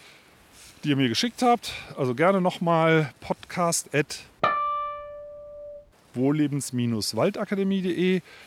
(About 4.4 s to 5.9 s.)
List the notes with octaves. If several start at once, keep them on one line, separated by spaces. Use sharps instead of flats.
D5